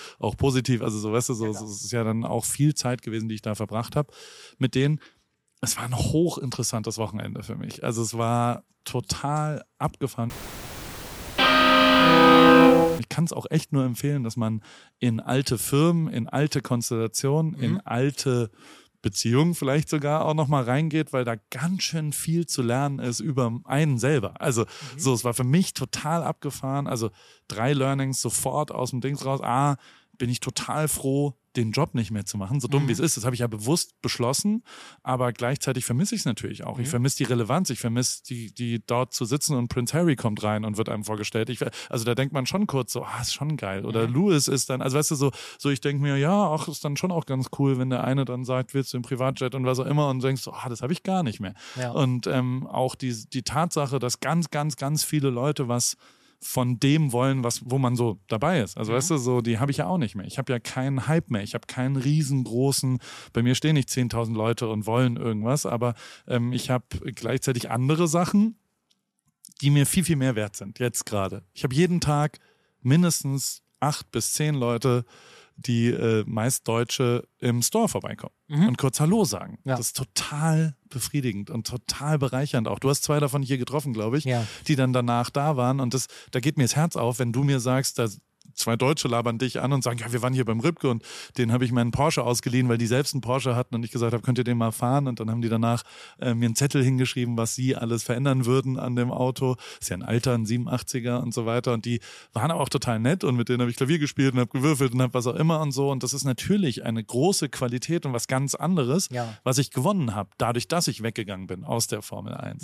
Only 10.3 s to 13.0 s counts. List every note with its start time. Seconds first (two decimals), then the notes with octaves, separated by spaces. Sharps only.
11.40 C4 D#5
11.95 E3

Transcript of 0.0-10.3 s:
auch positiv, also so, weißt du, so, genau. so es ist ja dann auch viel Zeit gewesen, die ich da verbracht habe mit denen es war ein hochinteressantes Wochenende für mich. Also es war total abgefahren.